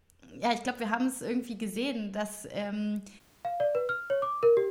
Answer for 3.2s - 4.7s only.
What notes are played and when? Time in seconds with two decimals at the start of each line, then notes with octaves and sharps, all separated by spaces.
3.45 F5
3.60 D5
3.75 B4
3.89 F6
4.10 C#5
4.22 D6
4.43 A#4
4.57 G4